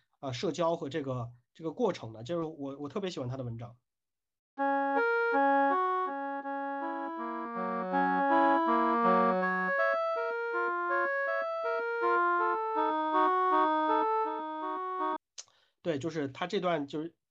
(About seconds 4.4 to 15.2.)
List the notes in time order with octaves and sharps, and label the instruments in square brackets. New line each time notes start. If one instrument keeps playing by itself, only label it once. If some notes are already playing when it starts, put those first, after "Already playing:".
[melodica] C#4
A#4
C#4
F#4
C#4
C#4
E4
A#3
F#3
C#4
E4
A#3
F#3
C#5
E5
A#4
F4
C#5
E5
A#4
F4
A4
D#4
F#4
D#4
A4
D#4
F#4
D#4